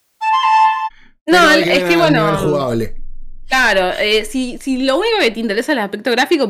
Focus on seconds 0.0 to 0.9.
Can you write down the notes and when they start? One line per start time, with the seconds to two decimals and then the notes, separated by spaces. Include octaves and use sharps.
0.21 A5
0.32 C6
0.44 A5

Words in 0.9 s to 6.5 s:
No, es que bueno. jugable. Claro, eh, si, si lo único que te interesa es el aspecto gráfico,